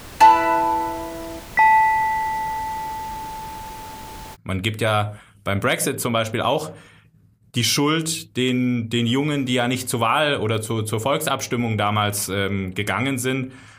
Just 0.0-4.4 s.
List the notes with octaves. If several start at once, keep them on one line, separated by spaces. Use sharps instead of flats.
E4 B4 A5 F#6
A5 B6